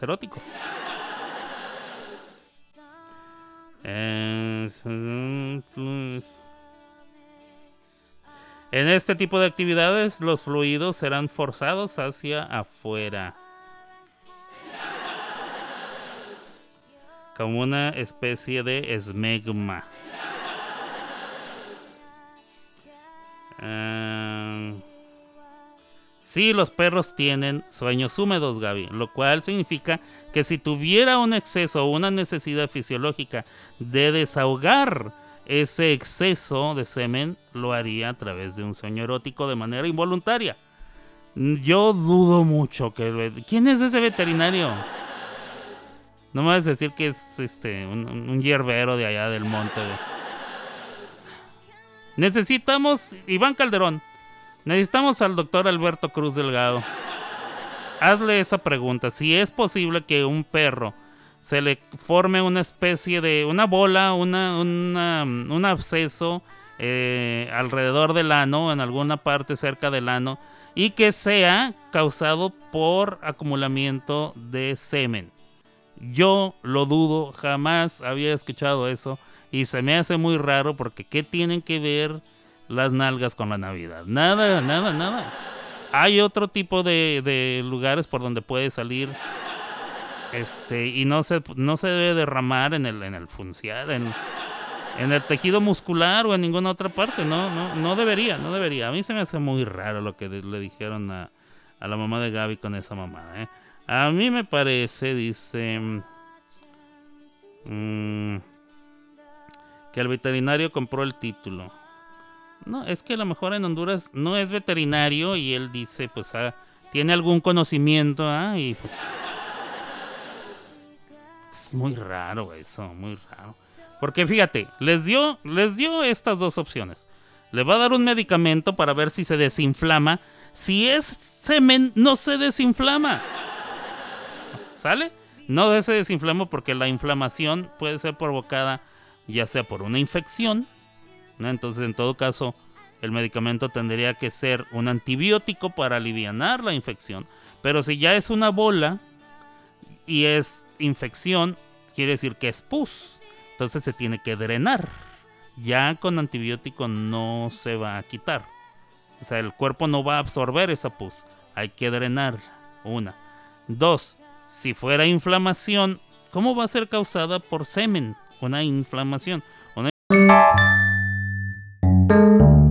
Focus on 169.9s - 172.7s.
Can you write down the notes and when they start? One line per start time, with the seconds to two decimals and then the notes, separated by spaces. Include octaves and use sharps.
170.10 G3 D5 C#7
170.29 D5 E5 G#5 A5 C6 D6
170.54 G2 A6
171.83 F#2
172.10 G#3 A4
172.40 D2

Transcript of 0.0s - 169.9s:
eróticos. Eh, En este tipo de actividades los fluidos serán forzados hacia afuera. Como una especie de esmegma. Ah, sí, los perros tienen sueños húmedos, Gaby, lo cual significa que si tuviera un exceso o una necesidad fisiológica de desahogar ese exceso de semen, lo haría a través de un sueño erótico de manera involuntaria. Yo dudo mucho que... ¿Quién es ese veterinario? No me vas a decir que es este un, hierbero de allá del monte. Necesitamos... Iván Calderón. Necesitamos al doctor Alberto Cruz Delgado. Hazle esa pregunta. Si es posible que un perro se le forme una especie de... Una bola, una, una- un absceso eh, alrededor del ano, en alguna parte cerca del ano, y que sea causado por acumulamiento de semen. Yo lo dudo, jamás había escuchado eso y se me hace muy raro porque ¿qué tienen que ver las nalgas con la Navidad? Nada, nada, nada. Hay otro tipo de, de lugares por donde puede salir este y no se, no se debe derramar en el, en el funcial, en, en el tejido muscular o en ninguna otra parte. No, no, no debería, no debería. A mí se me hace muy raro lo que le dijeron a, a la mamá de Gaby con esa mamada. ¿eh? A mí me parece, dice, mm, que el veterinario compró el título. No, es que a lo mejor en Honduras no es veterinario y él dice, pues, ah, tiene algún conocimiento, ¿ah? Y pues... Es muy raro eso, muy raro. Porque fíjate, les dio, les dio estas dos opciones. Le va a dar un medicamento para ver si se desinflama. Si es semen, no se desinflama. ¿Sale? No se desinflama porque la inflamación puede ser provocada ya sea por una infección. Entonces, en todo caso, el medicamento tendría que ser un antibiótico para aliviar la infección. Pero si ya es una bola y es infección, quiere decir que es pus. Entonces se tiene que drenar. Ya con antibiótico no se va a quitar. O sea, el cuerpo no va a absorber esa pus. Hay que drenarla. Una. Dos. Si fuera inflamación, ¿cómo va a ser causada por semen? Una inflamación. Una